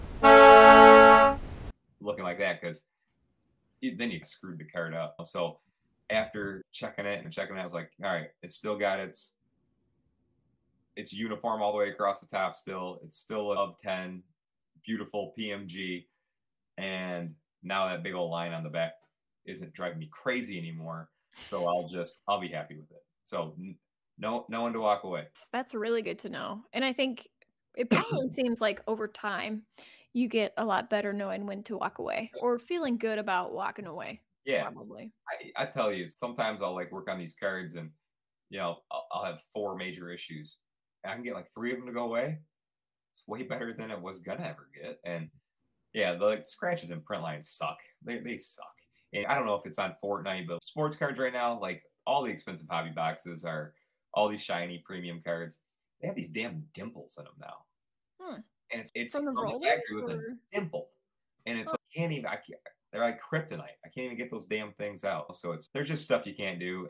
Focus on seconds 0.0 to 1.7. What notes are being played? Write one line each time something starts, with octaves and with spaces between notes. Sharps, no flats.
A3 C#4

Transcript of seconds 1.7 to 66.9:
looking like that because then you screwed the card up. So after checking it and checking it, I was like, all right, it's still got its it's uniform all the way across the top still. It's still of 10, beautiful PMG. And now that big old line on the back isn't driving me crazy anymore. So I'll just I'll be happy with it. So no no one to walk away. That's really good to know. And I think it probably seems like over time you get a lot better knowing when to walk away or feeling good about walking away. Yeah, probably. I, I tell you, sometimes I'll like work on these cards and you know I'll, I'll have four major issues. I can get like three of them to go away. It's way better than it was gonna ever get. And yeah, the like, scratches and print lines suck. They they suck. And I don't know if it's on Fortnite, but sports cards right now, like all the expensive hobby boxes are all these shiny premium cards. They have these damn dimples in them now. Hmm. And it's it's from the, from the factory or? with a dimple. And it's huh. like, can't even I can't, they're like kryptonite. I can't even get those damn things out. So it's there's just stuff you can't do.